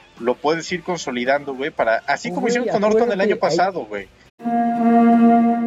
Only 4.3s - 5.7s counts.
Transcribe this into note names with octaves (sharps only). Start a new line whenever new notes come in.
A#3
A#3
A#3